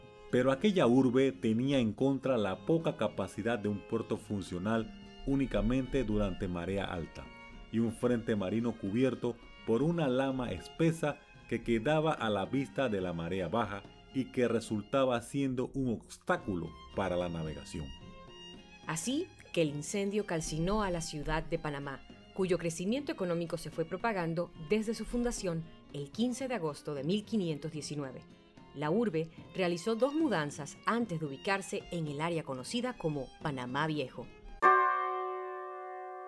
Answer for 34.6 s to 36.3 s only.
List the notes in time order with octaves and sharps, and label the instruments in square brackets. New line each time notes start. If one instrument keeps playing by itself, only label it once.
[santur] F#4 C5 D5